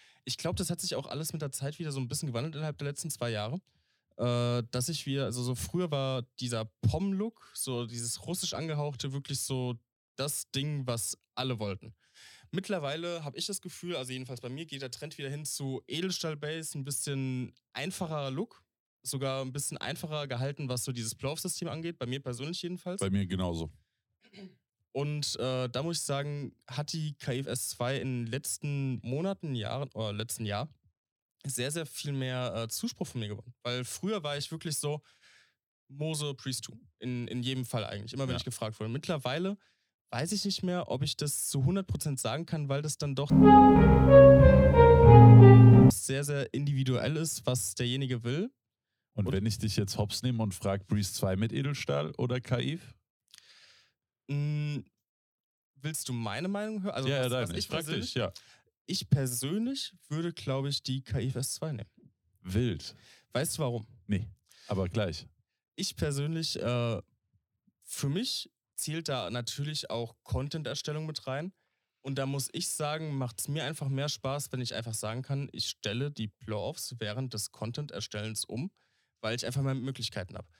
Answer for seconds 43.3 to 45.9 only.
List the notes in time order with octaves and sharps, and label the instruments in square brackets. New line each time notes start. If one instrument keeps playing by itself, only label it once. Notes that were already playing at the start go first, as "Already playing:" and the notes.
Already playing: [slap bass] F2 D#3 G3 C4
[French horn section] G#4
[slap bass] C2 C3 G3 [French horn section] A#4
[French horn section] C#5
[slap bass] D#2 C#3 G3 [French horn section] C5
[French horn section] A#4
[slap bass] A#2 G#3 C4 [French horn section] G#4
[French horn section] G4
[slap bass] C3 G3 A#3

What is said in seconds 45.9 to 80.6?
sehr, sehr individuell ist, was derjenige will. Und Und- wenn ich dich jetzt hops nehme und frage, Breeze 2 mit Edelstahl oder KIF? Mm, willst du meine Meinung hören? Also ja, ja, was, was deine. Ich frag dich, ja. Ich persönlich würde, glaube ich, die KIFS 2 nehmen. Wild. Weißt du warum? Nee, aber gleich. ich persönlich, äh, für mich zählt da natürlich auch Content-Erstellung mit rein. Und da muss ich sagen, macht es mir einfach mehr Spaß, wenn ich einfach sagen kann, ich stelle die Playoffs während des Content-Erstellens um, weil ich einfach mehr Möglichkeiten habe.